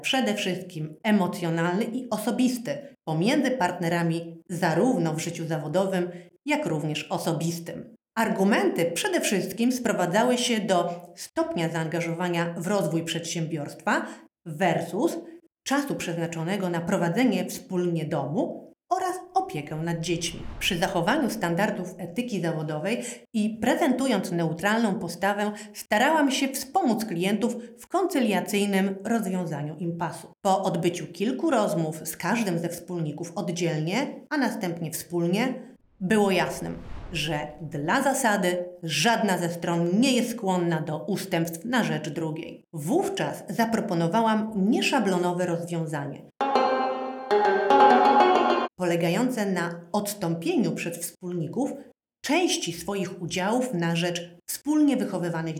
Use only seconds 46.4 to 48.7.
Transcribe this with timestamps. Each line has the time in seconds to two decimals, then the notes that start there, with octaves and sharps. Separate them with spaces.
46.41 C#4
46.55 C4
47.31 G#3
47.45 G3
47.70 C#4
47.80 C4
47.90 B3
48.05 C#4
48.20 F#4
48.35 F4
48.50 F4